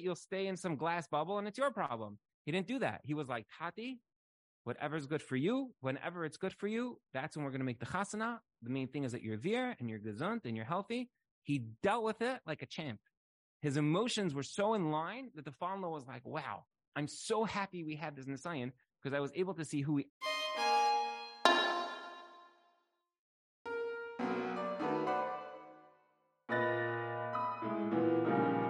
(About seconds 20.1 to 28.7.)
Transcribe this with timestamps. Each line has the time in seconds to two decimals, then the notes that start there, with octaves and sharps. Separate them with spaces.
20.22 D#5 C6
20.56 A#3 G#5
21.45 F4
23.66 A#4
24.19 B1 F#3 A#3
24.56 D5
24.80 D#3 A3 F#4 B4
25.07 C5 D5 F#5 B5
26.49 A#2 B4 D#5 F#6 A6 A#6
27.33 B5 D#6
27.62 A2 G#3
27.91 A#2 E3 B3
28.25 A#2 C#3 F3 G3 A#3 D#4